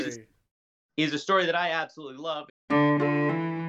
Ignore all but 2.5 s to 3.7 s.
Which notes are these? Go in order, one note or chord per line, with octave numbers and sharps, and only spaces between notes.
D3 D4
D3 F4 A4
E3 E4